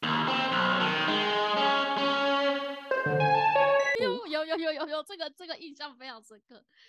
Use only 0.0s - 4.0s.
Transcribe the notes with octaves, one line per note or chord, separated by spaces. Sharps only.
D#2
C4
B1
D#3
G#3
C#4
C#4
C5
D3
G#5
A5
C#5
B6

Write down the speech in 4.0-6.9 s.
有有有有有，这个这个印象非常深刻。